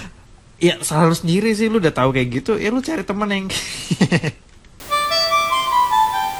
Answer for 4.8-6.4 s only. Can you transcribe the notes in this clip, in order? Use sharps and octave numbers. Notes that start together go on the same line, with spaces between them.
D5
E5
D6
C6
B5
A5
G5